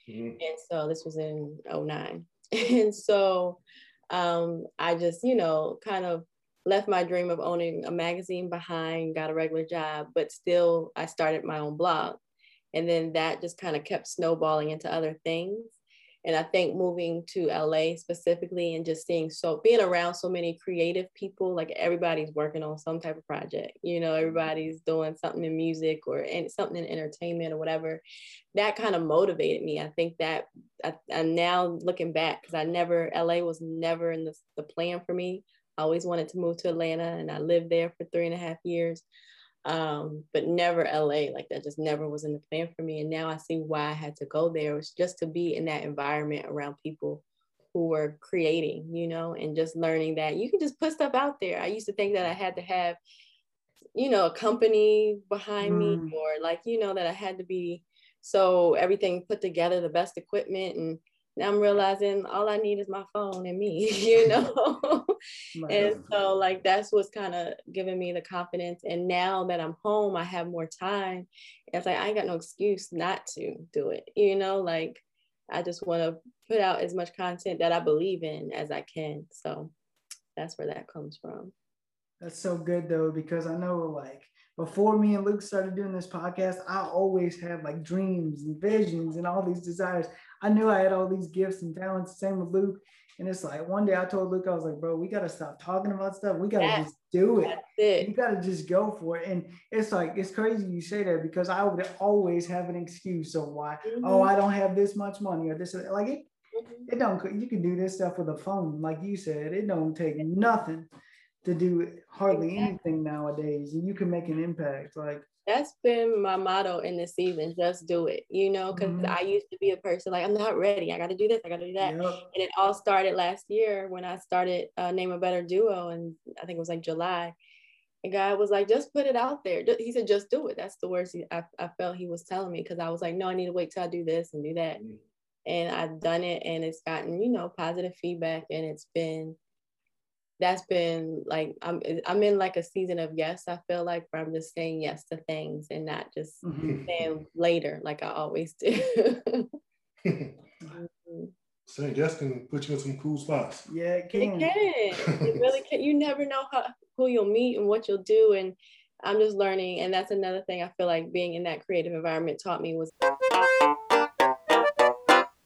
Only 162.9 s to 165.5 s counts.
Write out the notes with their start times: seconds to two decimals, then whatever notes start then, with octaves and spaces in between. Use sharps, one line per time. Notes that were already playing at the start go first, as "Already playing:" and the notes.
163.02 C#3 C5
163.22 C5
163.31 F#3 A#3
163.41 C5
163.61 D3
163.90 G3 A#3 D4
164.20 C3 C#5
164.49 E3 G3 A#3 D#5
164.64 D5
164.78 B2 D5
165.08 G3 C4 F4 B4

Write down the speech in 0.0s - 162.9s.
Mm-hmm. And so this was in 09. and so um, I just, you know, kind of left my dream of owning a magazine behind, got a regular job, but still I started my own blog. And then that just kind of kept snowballing into other things. And I think moving to LA specifically and just seeing so being around so many creative people, like everybody's working on some type of project, you know, mm-hmm. everybody's doing something in music or something in entertainment or whatever. That kind of motivated me. I think that I, am now looking back because I never, LA was never in the, the plan for me. I always wanted to move to Atlanta and I lived there for three and a half years um, but never LA. Like that just never was in the plan for me. And now I see why I had to go there. It was just to be in that environment around people who were creating, you know, and just learning that you can just put stuff out there. I used to think that I had to have, you know, a company behind mm. me or like, you know, that I had to be so everything put together, the best equipment and I'm realizing all I need is my phone and me, you know? and so like that's what's kind of giving me the confidence. And now that I'm home, I have more time. It's like I ain't got no excuse not to do it, you know, like I just want to put out as much content that I believe in as I can. So that's where that comes from. That's so good though, because I know like before me and Luke started doing this podcast, I always had like dreams and visions and all these desires. I knew I had all these gifts and talents. Same with Luke. And it's like one day I told Luke, I was like, bro, we got to stop talking about stuff. We got to just do it. it. You got to just go for it. And it's like, it's crazy you say that because I would always have an excuse of why, mm-hmm. oh, I don't have this much money or this. Like it, mm-hmm. it don't, you can do this stuff with a phone. Like you said, it don't take nothing to do hardly anything nowadays and you can make an impact like that's been my motto in the season just do it you know because mm-hmm. i used to be a person like i'm not ready i gotta do this i gotta do that yep. and it all started last year when i started uh, name a better duo and i think it was like july and god was like just put it out there he said just do it that's the words he, I, I felt he was telling me because i was like no i need to wait till i do this and do that mm-hmm. and i've done it and it's gotten you know positive feedback and it's been that's been like I'm I'm in like a season of yes. I feel like where I'm just saying yes to things and not just mm-hmm. saying later like I always do. mm-hmm. Saying yes can put you in some cool spots. Yeah, it can. It can. it really can. You never know how, who you'll meet and what you'll do, and I'm just learning. And that's another thing I feel like being in that creative environment taught me was